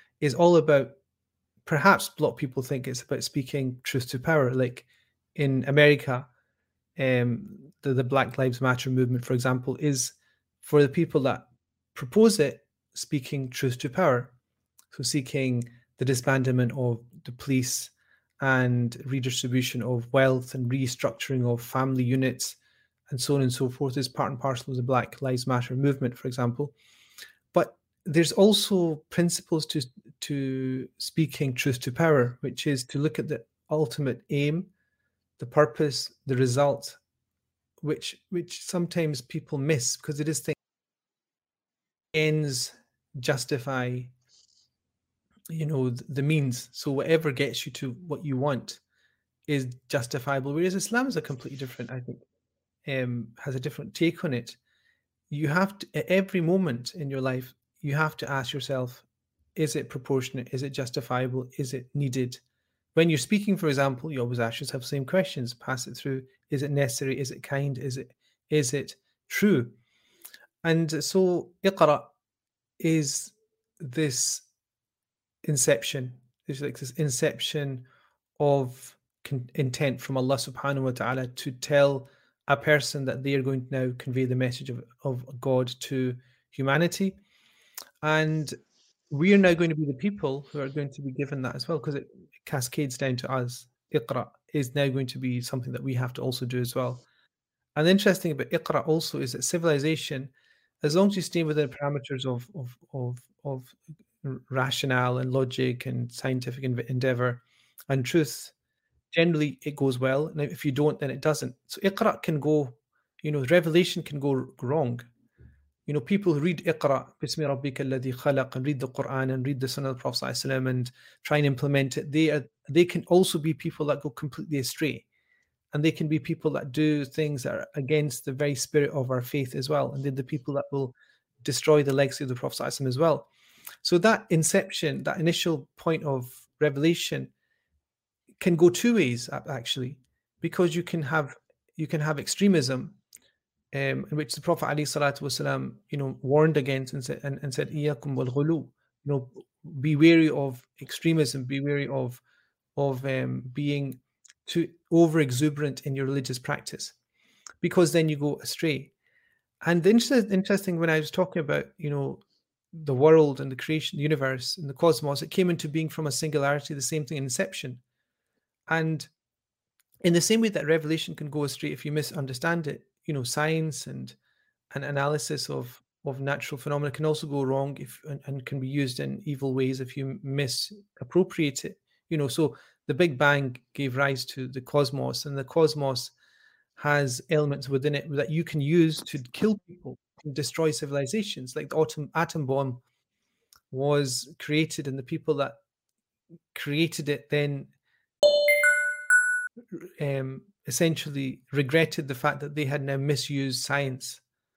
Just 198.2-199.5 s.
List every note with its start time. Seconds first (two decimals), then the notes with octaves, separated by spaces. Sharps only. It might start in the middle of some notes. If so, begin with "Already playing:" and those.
198.23 D5
198.48 C7
198.63 F#6
199.10 F#6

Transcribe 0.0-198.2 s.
is all about perhaps a lot of people think it's about speaking truth to power. Like in America, um, the, the Black Lives Matter movement, for example, is for the people that propose it speaking truth to power. So seeking the disbandment of the police and redistribution of wealth and restructuring of family units and so on and so forth is part and parcel of the Black Lives Matter movement, for example. But there's also principles to to speaking truth to power, which is to look at the ultimate aim, the purpose, the result, which which sometimes people miss because it is things ends justify you know the means. So whatever gets you to what you want is justifiable whereas islam is a completely different i think um has a different take on it. You have to at every moment in your life you have to ask yourself is it proportionate? Is it justifiable? Is it needed when you're speaking for example you always ask yourself the same questions pass it through is it necessary is it kind is it is it true and so iqra is this inception. There's like this inception of con- intent from Allah subhanahu wa ta'ala to tell a person that they are going to now convey the message of, of God to humanity. And we are now going to be the people who are going to be given that as well, because it cascades down to us. Iqra is now going to be something that we have to also do as well. And the interesting about Iqra also is that civilization, as long as you stay within the parameters of of of, of rationale and logic and scientific endeavor and truth, generally it goes well. And if you don't, then it doesn't. So Iqra can go, you know, revelation can go wrong. You know, people who read Iqra, Bismi Rabbika alladhi khalaq, and read the Quran and read the Sunnah of the Prophet and try and implement it, they are they can also be people that go completely astray. And they can be people that do things that are against the very spirit of our faith as well. And they're the people that will destroy the legacy of the Prophet as well. So that inception, that initial point of revelation, can go two ways actually, because you can have you can have extremism, um, in which the Prophet والسلام, you know warned against and said and, and said iyakum wal you know be wary of extremism, be wary of of um, being too over exuberant in your religious practice, because then you go astray. And the interesting, interesting when I was talking about you know the world and the creation, the universe and the cosmos, it came into being from a singularity, the same thing in inception. And in the same way that revelation can go astray if you misunderstand it, you know, science and an analysis of of natural phenomena can also go wrong if and, and can be used in evil ways if you misappropriate it. You know, so the Big Bang gave rise to the cosmos, and the cosmos has elements within it that you can use to kill people can destroy civilizations. Like the atom, atom bomb was created, and the people that created it then